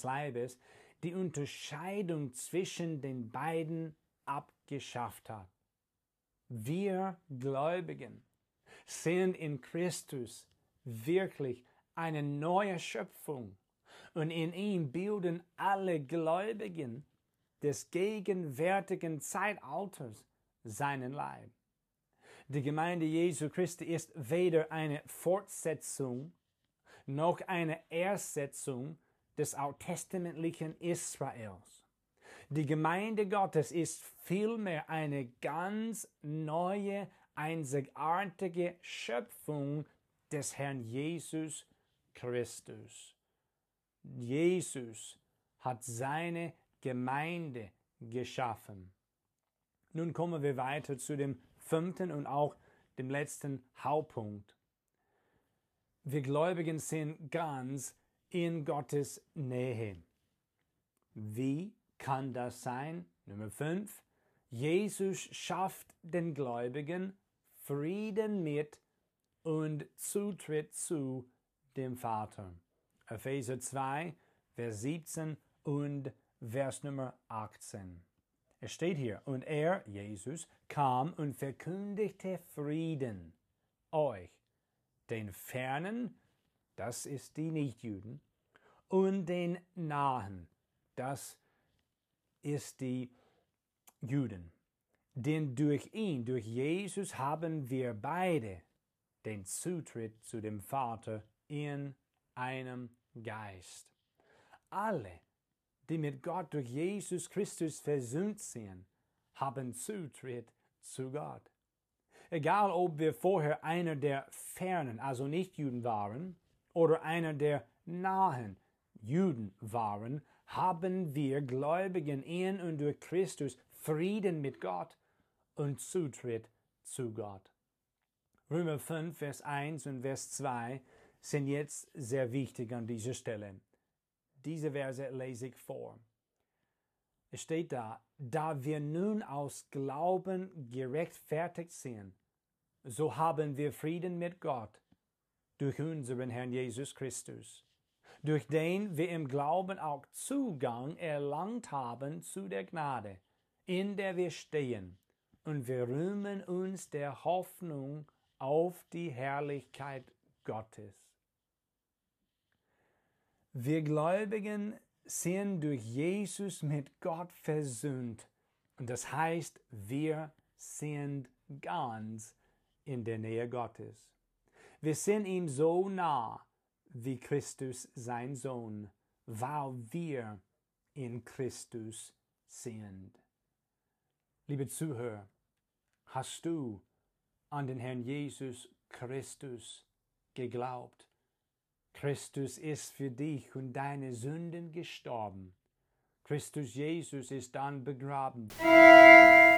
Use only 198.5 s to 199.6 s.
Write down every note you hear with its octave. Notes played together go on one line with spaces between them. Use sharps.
E4 F5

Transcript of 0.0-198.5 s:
Leibes die Unterscheidung zwischen den beiden abgeschafft hat. Wir Gläubigen sind in Christus wirklich eine neue Schöpfung und in ihm bilden alle Gläubigen des gegenwärtigen Zeitalters seinen Leib. Die Gemeinde Jesu Christi ist weder eine Fortsetzung noch eine Ersetzung des alttestamentlichen Israels. Die Gemeinde Gottes ist vielmehr eine ganz neue, einzigartige Schöpfung des Herrn Jesus Christus. Jesus hat seine Gemeinde geschaffen. Nun kommen wir weiter zu dem fünften und auch dem letzten Hauptpunkt. Wir Gläubigen sind ganz in Gottes Nähe. Wie kann das sein? Nummer 5. Jesus schafft den Gläubigen Frieden mit und Zutritt zu dem Vater. Epheser 2, Vers 17 und Vers Nummer 18. Es steht hier, und er, Jesus, kam und verkündigte Frieden euch, den Fernen das ist die Nichtjuden, und den Nahen, das ist die Juden. Denn durch ihn, durch Jesus haben wir beide den Zutritt zu dem Vater in einem Geist. Alle, die mit Gott durch Jesus Christus versöhnt sind, haben Zutritt zu Gott. Egal ob wir vorher einer der fernen, also nicht Juden waren, oder einer der nahen Juden waren, haben wir Gläubigen in und durch Christus Frieden mit Gott und Zutritt zu Gott. Römer 5, Vers 1 und Vers 2 sind jetzt sehr wichtig an dieser Stelle. Diese Verse lese ich vor. Es steht da, da wir nun aus Glauben gerechtfertigt sind, so haben wir Frieden mit Gott durch unseren Herrn Jesus Christus, durch den wir im Glauben auch Zugang erlangt haben zu der Gnade, in der wir stehen, und wir rühmen uns der Hoffnung auf die Herrlichkeit Gottes. Wir Gläubigen sind durch Jesus mit Gott versöhnt. Und das heißt, wir sind ganz in der Nähe Gottes. Wir sind ihm so nah wie Christus sein Sohn, weil wir in Christus sind. Liebe Zuhörer, hast du an den Herrn Jesus Christus geglaubt? Christus ist für dich und deine Sünden gestorben. Christus Jesus ist dann begraben